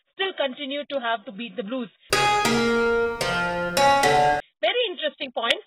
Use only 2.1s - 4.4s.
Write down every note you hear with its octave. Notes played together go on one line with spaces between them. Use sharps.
G#4
A#3
F3
C#4
D3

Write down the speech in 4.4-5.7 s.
Very interesting points.